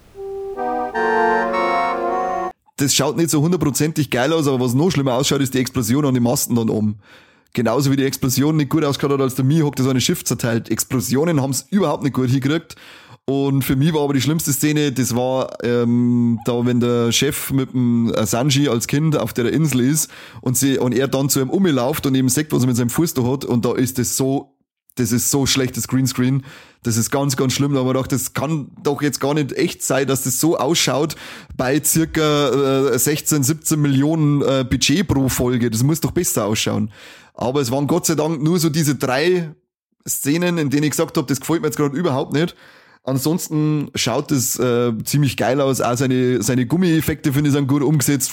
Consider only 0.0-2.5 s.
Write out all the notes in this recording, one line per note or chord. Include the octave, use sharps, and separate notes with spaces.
G4
B3 D#4 G4
F#3 A#3 F4 A4 G5 A5 A#5
C4 A#5 C#6 E6
F#4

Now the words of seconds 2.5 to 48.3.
Das schaut nicht so hundertprozentig geil aus, aber was noch schlimmer ausschaut, ist die Explosion an den Masten dann oben. Genauso wie die Explosion nicht gut ausgehört hat, als der Mihawk das eine Schiff zerteilt. Explosionen haben es überhaupt nicht gut hingekriegt. Und für mich war aber die schlimmste Szene, das war ähm, da, wenn der Chef mit dem Sanji als Kind auf der Insel ist und sie und er dann zu ihm umlauft und eben sagt, was er mit seinem Fuß da hat und da ist das so das ist so schlechtes Greenscreen. Das ist ganz, ganz schlimm. Aber doch, das kann doch jetzt gar nicht echt sein, dass das so ausschaut bei circa äh, 16, 17 Millionen äh, Budget pro Folge. Das muss doch besser ausschauen. Aber es waren Gott sei Dank nur so diese drei Szenen, in denen ich gesagt habe, das gefällt mir jetzt gerade überhaupt nicht. Ansonsten schaut es äh, ziemlich geil aus. Auch seine, seine Gummieffekte finde ich sind gut umgesetzt.